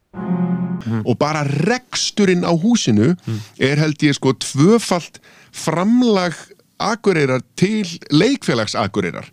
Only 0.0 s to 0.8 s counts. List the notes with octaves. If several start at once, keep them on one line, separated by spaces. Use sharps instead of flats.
C3 F3 F#3 G#3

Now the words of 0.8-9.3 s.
og bara reksturinn á húsinu er held ég sko tvöfalt framlag Akureyrar til leikfélags Akureyrar.